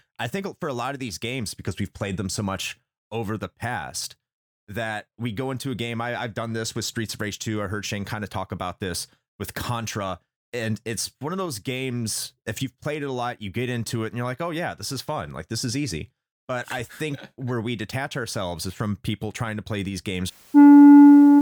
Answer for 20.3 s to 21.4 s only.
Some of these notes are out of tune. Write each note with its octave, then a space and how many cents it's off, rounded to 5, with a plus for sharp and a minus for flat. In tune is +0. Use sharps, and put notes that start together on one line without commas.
D4 -40